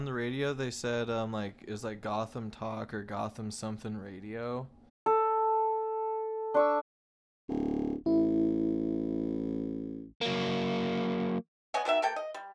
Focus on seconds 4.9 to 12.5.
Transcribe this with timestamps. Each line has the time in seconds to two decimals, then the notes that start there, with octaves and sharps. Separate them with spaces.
5.06 A4
6.54 D4 C#6 E6
7.48 D1
8.06 A1 E4
10.21 F#3 A#3
11.74 B3 C#5 D#5 G#5
11.85 B2 D#3 D4 E5
12.02 A#3 G4 A4 G5
12.16 D#5
12.34 G3